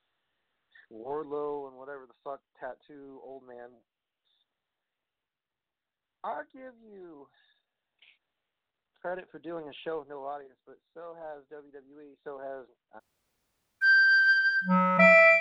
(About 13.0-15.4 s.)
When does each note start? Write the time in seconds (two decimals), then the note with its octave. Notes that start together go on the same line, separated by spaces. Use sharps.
13.82 G6
14.64 F#3
14.99 E5 D7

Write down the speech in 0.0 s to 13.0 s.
Wardlow and whatever the fuck tattoo old man, I'll give you credit for doing a show with no audience, but so has WWE, so has I